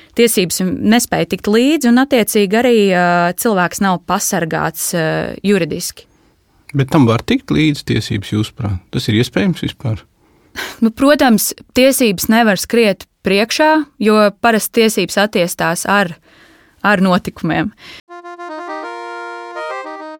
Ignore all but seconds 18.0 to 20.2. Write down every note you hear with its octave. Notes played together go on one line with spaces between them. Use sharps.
F4
F4
F4
D#4
F4
D#4 G4
F4 A#4
A#4 D#5
G4 C5
D#4 G4
D#4